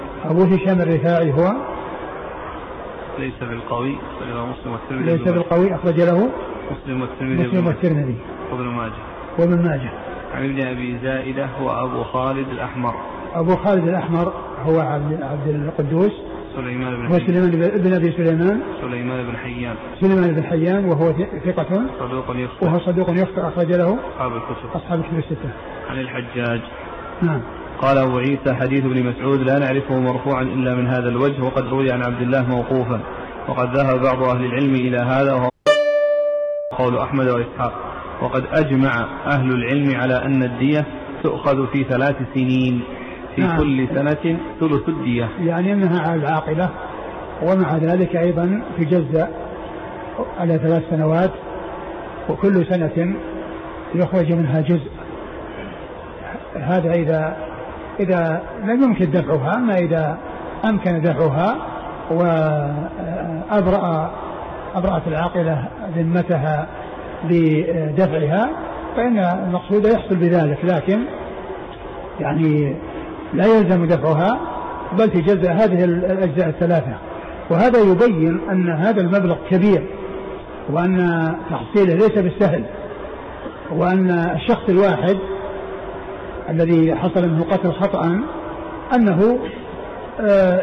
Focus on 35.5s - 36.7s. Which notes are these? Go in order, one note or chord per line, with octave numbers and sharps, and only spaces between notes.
D5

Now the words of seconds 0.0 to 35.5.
أبو هشام الرفاعي هو ليس بالقوي أخرجه مسلم والترمذي. ليس بالقوي أخرج له مسلم والترمذي مسلم والترمذي. وابن ماجه. وابن ماجه. عن ابن أبي زائدة هو أبو خالد الأحمر. أبو خالد الأحمر هو عبد عبد القدوس. سليمان بن هو سليمان بن أبي سليمان. سليمان بن حيان. سليمان بن حيان وهو ثقة. صدوق يخطئ. وهو صدوق يخطئ أخرج له أصحاب الكتب. أصحاب الكتب الستة. عن الحجاج. نعم. قال أبو عيسى حديث ابن مسعود لا نعرفه مرفوعا إلا من هذا الوجه وقد روي عن عبد الله موقوفا. وقد ذهب بعض أهل العلم إلى هذا وهو